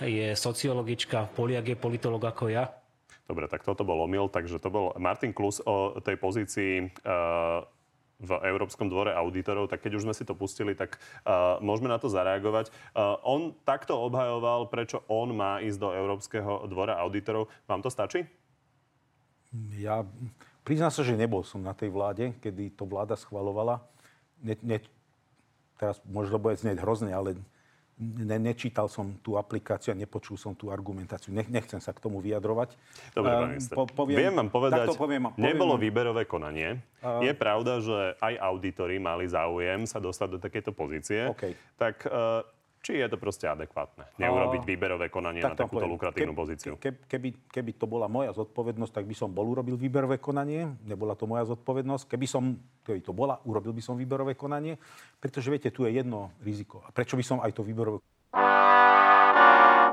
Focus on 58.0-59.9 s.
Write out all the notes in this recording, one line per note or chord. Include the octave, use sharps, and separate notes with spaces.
G2 B3
G3 A#3 C#4 D4 F4 F#4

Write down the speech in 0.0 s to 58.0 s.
je sociologička, Poliak je politolog ako ja. Dobre, tak toto bol omyl. Takže to bol Martin Klus o tej pozícii uh, v Európskom dvore auditorov, tak keď už sme si to pustili, tak uh, môžeme na to zareagovať. Uh, on takto obhajoval, prečo on má ísť do Európskeho dvora auditorov. Vám to stačí? Ja priznám sa, že nebol som na tej vláde, kedy to vláda schvalovala. Ne, ne, teraz možno bude znieť hrozne, ale ne, nečítal som tú aplikáciu a nepočul som tú argumentáciu. Ne, nechcem sa k tomu vyjadrovať. Dobre, uh, po, poviem, Viem vám povedať, poviem, poviem, nebolo výberové konanie. Uh, je pravda, že aj auditori mali záujem sa dostať do takéto pozície. Okay. Tak uh, či je to proste adekvátne? Neurobiť výberové konanie tak na takúto poviem. lukratívnu keby, pozíciu. Keby, keby to bola moja zodpovednosť, tak by som bol urobil výberové konanie. Nebola to moja zodpovednosť. Keby som, keby to bola, urobil by som výberové konanie. Pretože viete, tu je jedno riziko. A prečo by som aj to výberové